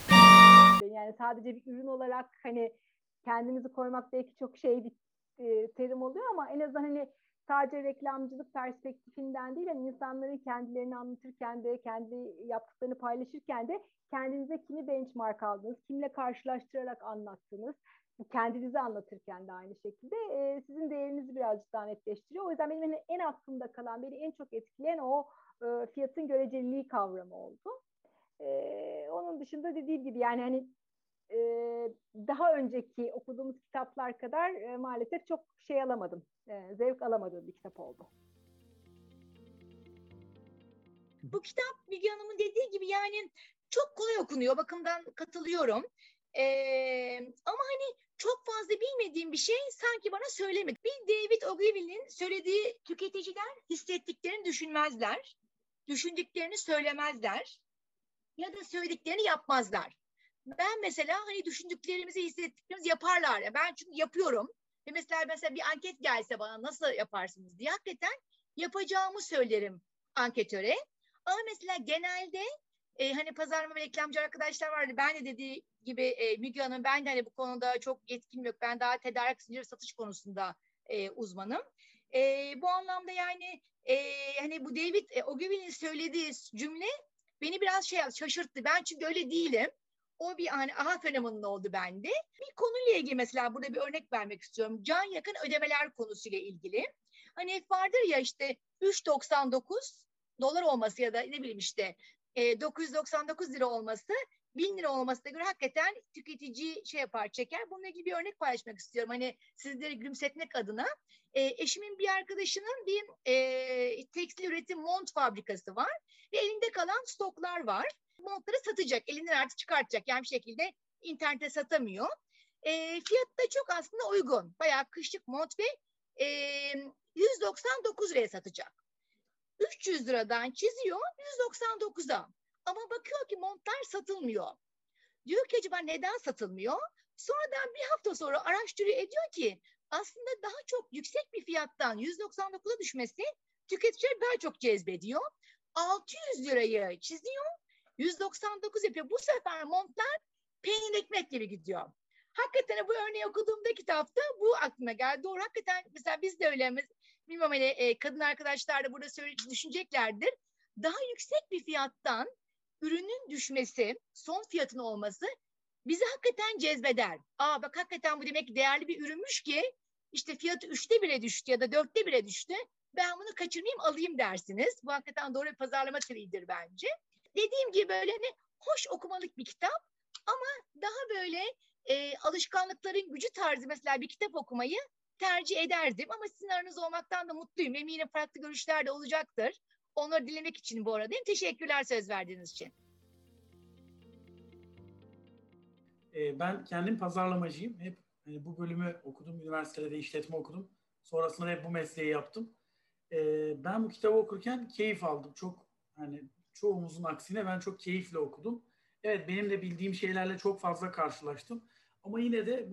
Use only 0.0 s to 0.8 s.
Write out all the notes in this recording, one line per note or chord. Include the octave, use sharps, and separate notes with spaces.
F#3 A#3 A#5 D6